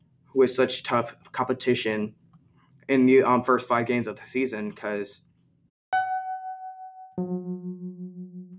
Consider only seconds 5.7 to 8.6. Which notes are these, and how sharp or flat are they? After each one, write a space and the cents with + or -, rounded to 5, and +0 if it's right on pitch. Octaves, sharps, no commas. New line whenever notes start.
F#5 +25
F#3 -45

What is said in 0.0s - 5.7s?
with such tough competition in the um, first five games of the season. Because